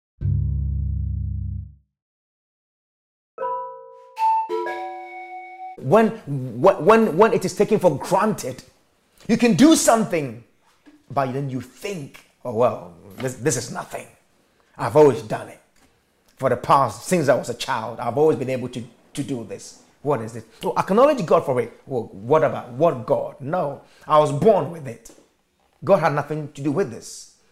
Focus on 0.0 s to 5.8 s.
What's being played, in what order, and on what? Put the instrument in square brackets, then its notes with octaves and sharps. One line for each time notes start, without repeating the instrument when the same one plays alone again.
[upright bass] C#2 G2
[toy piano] A#4 C5 B5
[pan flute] A5
[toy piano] F4 [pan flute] A4
[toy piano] D5 [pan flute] F#5